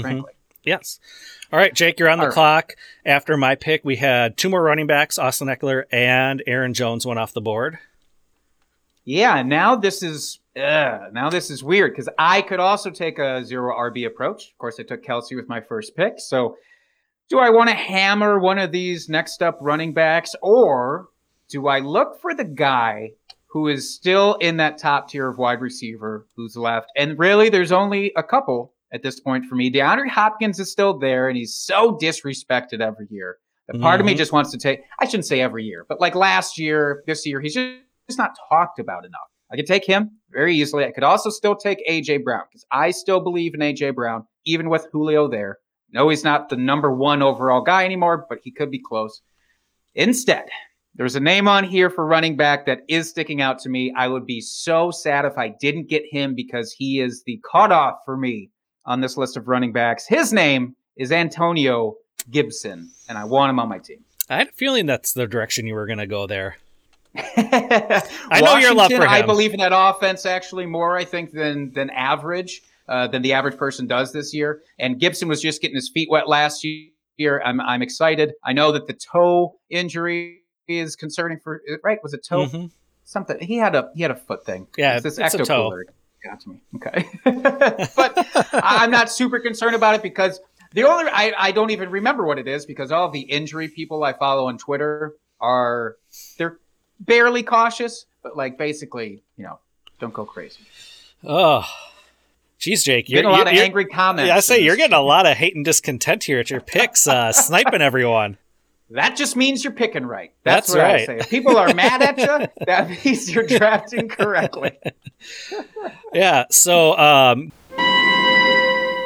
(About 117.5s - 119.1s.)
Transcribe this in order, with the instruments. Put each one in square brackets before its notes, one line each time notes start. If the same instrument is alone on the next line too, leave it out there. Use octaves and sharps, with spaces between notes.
[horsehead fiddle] C5 B5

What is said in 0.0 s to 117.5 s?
frankly. Yes. All right, Jake, you're on the All right. clock. After my pick, we had two more running backs, Austin Ekeler and Aaron Jones went off the board. Yeah, now this is uh, now this is weird because I could also take a zero RB approach. Of course, I took Kelce with my first pick. So, do I want to hammer one of these next up running backs, or do I look for the guy who is still in that top tier of wide receiver who's left? And really, there's only a couple at this point for me. DeAndre Hopkins is still there, and he's so disrespected every year. That part of me Mhm. just wants to take. I shouldn't say every year, but like last year, this year, he's just just not talked about enough. I could take him very easily. I could also still take AJ Brown because I still believe in AJ Brown, even with Julio there. No, he's not the number one overall guy anymore, but he could be close. Instead, there's a name on here for running back that is sticking out to me. I would be so sad if I didn't get him because he is the cutoff for me on this list of running backs. His name is Antonio Gibson, and I want him on my team. I had a feeling that's the direction you were going to go there. I know your love for him. I believe in that offense actually more, I think, than than average, uh, than the average person does this year. And Gibson was just getting his feet wet last year. I'm I'm excited. I know that the toe injury is concerning for right. Was it toe Mhm. something? He had a he had a foot thing. Yeah, it's this it's a ecto toe. cooler. got to me. Okay, but I'm not super concerned about it because the only I, I don't even remember what it is because all the injury people I follow on Twitter are they're barely cautious, but like basically, you know, don't go crazy. Oh, geez, Jake, you're Getting a lot of angry comments. Yeah, I say you're getting a lot of hate and discontent here at your picks, uh, sniping everyone. That just means you're picking right. That's, That's what I say. If people are mad at you, that means you're drafting correctly. Yeah. So, um,